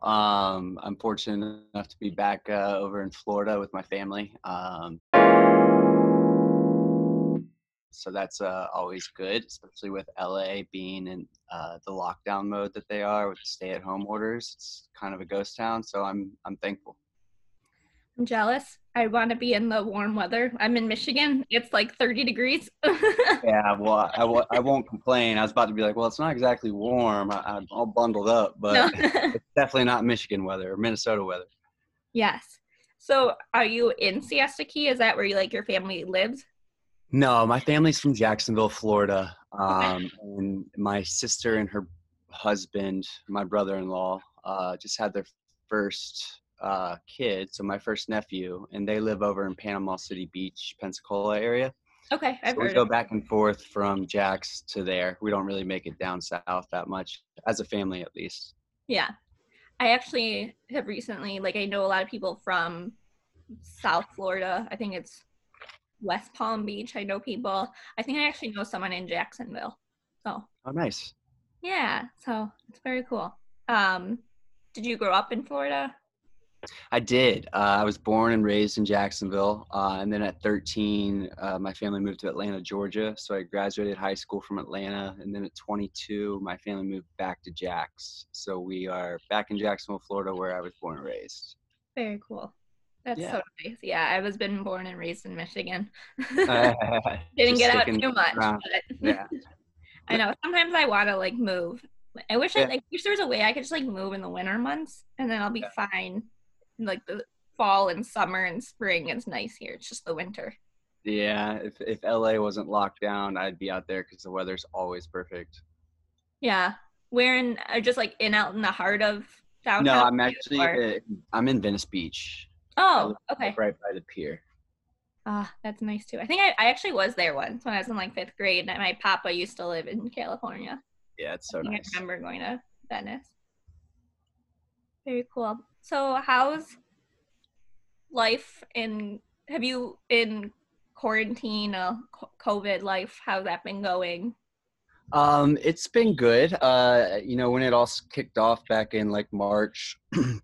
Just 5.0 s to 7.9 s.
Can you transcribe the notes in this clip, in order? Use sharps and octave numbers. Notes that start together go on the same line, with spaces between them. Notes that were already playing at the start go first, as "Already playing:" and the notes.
E3 G#3 A#3 C#4 F4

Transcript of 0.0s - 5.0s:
Um, I'm fortunate enough to be back uh, over in Florida with my family, um,